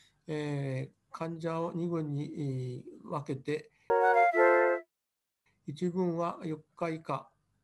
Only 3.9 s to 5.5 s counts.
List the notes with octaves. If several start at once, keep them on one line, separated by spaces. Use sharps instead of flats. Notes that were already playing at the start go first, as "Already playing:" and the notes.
Already playing: F#4 A#4 C#5
F#5
F5
F4 A4 C5 E5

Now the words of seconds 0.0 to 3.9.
えー、患者を2群に分けて、